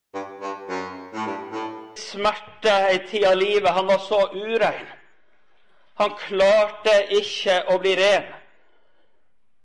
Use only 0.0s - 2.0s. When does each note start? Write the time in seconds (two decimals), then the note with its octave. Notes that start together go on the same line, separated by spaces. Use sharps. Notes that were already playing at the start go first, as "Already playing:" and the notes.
0.12 G2
0.40 G2
0.68 F#2
1.13 A2
1.25 G2
1.52 A2